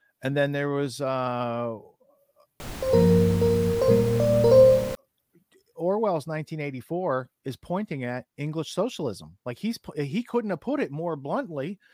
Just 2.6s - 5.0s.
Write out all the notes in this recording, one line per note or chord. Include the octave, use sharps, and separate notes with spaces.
C5
G2 F3 A#3 A#4
A#4
C5
A#2 G3 A#3 A#4
D5
A#4
C5